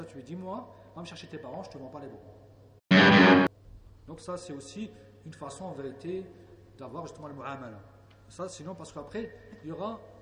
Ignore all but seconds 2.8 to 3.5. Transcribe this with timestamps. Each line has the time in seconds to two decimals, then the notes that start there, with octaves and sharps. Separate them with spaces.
2.91 F#2
2.97 G2
3.11 G2
3.17 F#2